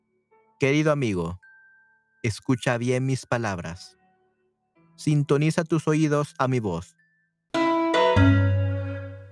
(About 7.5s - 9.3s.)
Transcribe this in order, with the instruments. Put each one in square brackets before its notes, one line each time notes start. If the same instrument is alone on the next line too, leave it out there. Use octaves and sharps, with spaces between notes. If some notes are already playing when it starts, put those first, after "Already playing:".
[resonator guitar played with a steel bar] E4
F#3 B4 E5
[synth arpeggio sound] G2 [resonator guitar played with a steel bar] C#4